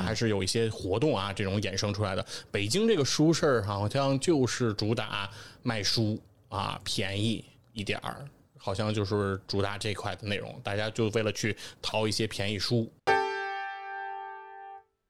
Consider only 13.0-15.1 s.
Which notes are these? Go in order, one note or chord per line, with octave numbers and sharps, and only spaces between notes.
G4 A4